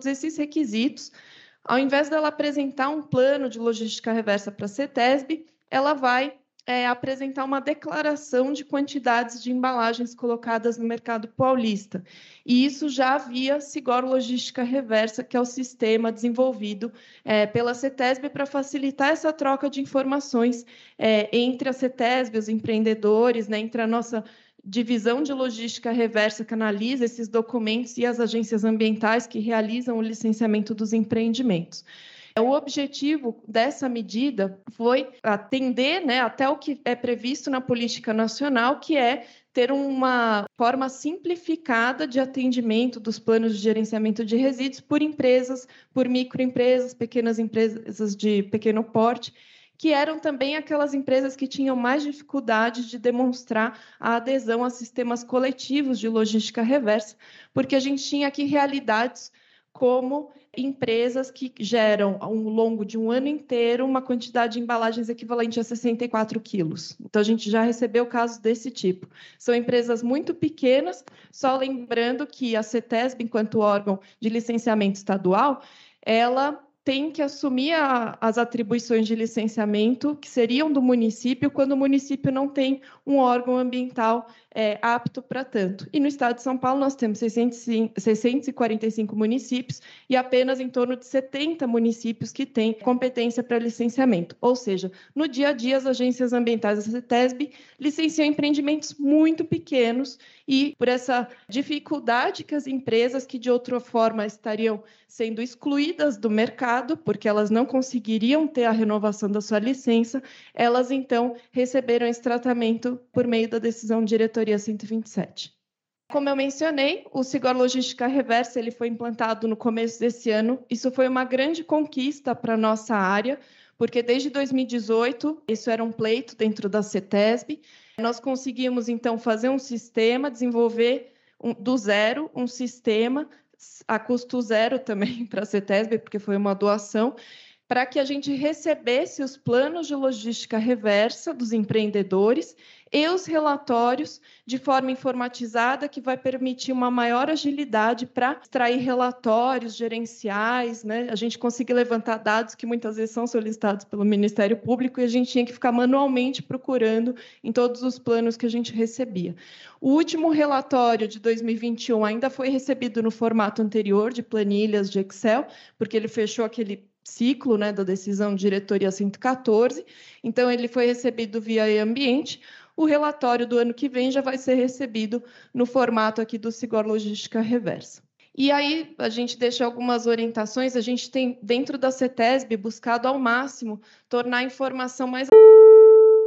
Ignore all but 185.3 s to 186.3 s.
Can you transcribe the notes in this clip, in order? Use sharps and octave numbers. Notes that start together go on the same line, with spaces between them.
A4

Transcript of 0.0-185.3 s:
esses requisitos, ao invés dela apresentar um plano de logística reversa para a CETESB, ela vai é, apresentar uma declaração de quantidades de embalagens colocadas no mercado paulista. E isso já via Sigor Logística Reversa, que é o sistema desenvolvido é, pela CETESB para facilitar essa troca de informações é, entre a CETESB, os empreendedores, né, entre a nossa divisão de logística reversa que analisa esses documentos e as agências ambientais que realizam o licenciamento dos empreendimentos. O objetivo dessa medida foi atender né, até o que é previsto na política nacional, que é ter uma forma simplificada de atendimento dos planos de gerenciamento de resíduos por empresas, por microempresas, pequenas empresas de pequeno porte, que eram também aquelas empresas que tinham mais dificuldade de demonstrar a adesão a sistemas coletivos de logística reversa, porque a gente tinha aqui realidades como empresas que geram ao longo de um ano inteiro uma quantidade de embalagens equivalente a 64 quilos. Então, a gente já recebeu casos desse tipo. São empresas muito pequenas, só lembrando que a CETESB, enquanto órgão de licenciamento estadual, ela tem que assumir a, as atribuições de licenciamento que seriam do município quando o município não tem um órgão ambiental é, apto para tanto. E no estado de São Paulo nós temos 605, 645 municípios e apenas em torno de 70 municípios que têm competência para licenciamento. Ou seja, no dia a dia as agências ambientais da CETESB licenciam empreendimentos muito pequenos e por essa dificuldade que as empresas que de outra forma estariam sendo excluídas do mercado, porque elas não conseguiriam ter a renovação da sua licença, elas então receberam esse tratamento por meio da decisão de diretoria 127. Como eu mencionei, o Sigor Logística Reversa ele foi implantado no começo desse ano. Isso foi uma grande conquista para a nossa área, porque desde 2018 isso era um pleito dentro da CETESB. Nós conseguimos, então, fazer um sistema, desenvolver um, do zero um sistema a custo zero também para a CETESB, porque foi uma doação, para que a gente recebesse os planos de logística reversa dos empreendedores e os relatórios de forma informatizada, que vai permitir uma maior agilidade para extrair relatórios gerenciais, né? A gente conseguir levantar dados que muitas vezes são solicitados pelo Ministério Público e a gente tinha que ficar manualmente procurando em todos os planos que a gente recebia. O último relatório de 2021 ainda foi recebido no formato anterior de planilhas de Excel, porque ele fechou aquele ciclo né, da decisão de diretoria 114, então ele foi recebido via e-ambiente. O relatório do ano que vem já vai ser recebido no formato aqui do Sigor Logística Reversa. E aí a gente deixa algumas orientações, a gente tem dentro da CETESB buscado ao máximo tornar a informação mais